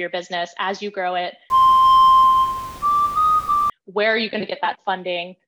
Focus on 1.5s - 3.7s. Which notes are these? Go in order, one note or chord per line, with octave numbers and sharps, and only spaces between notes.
C6
D6
D#6
D6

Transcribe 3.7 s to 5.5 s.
Where are you going to get that funding?